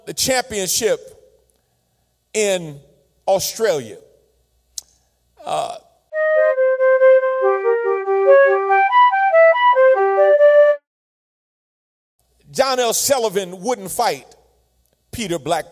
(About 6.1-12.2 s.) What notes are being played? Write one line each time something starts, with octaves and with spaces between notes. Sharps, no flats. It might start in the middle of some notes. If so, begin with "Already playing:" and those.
D#5
C5
C5
C5
C5
C5
G4
A#4
G4
G4
C#5
G4
G5
B5
G5
E5
B5
C5
G4
D5
D5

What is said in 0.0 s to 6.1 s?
the championship in Australia. Uh,